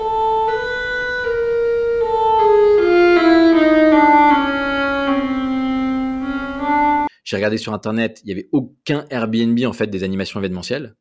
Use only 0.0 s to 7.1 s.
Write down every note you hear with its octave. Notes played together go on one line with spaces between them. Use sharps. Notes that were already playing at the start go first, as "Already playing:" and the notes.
Already playing: A4
B4
A#4
A4
G#4
F4
E4
D#4
D4
C#4
C4
C#4
D4